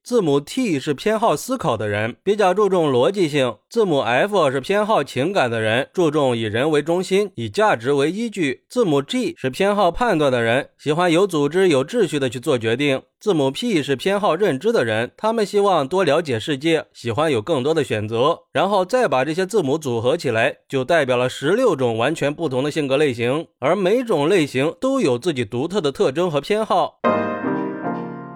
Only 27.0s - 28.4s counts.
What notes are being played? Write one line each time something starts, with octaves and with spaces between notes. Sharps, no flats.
G#2 G3 A#3 C5 D#5
C3 D#3 G3
C#3 F3 A#3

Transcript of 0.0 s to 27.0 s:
字母 T 是偏好思考的人，比较注重逻辑性。字母 F 是偏好情感的人，注重以人为中心，以价值为依据。字母 G 是偏好判断的人，喜欢有组织、有秩序的去做决决定字母 P 是偏好认知的人，他们希望多了解世界，喜欢有更多的选择。然后再把这些字母组合起来，就代表了十六种完全不同的性格类型，而每种类型都有自己独特的特征和偏好。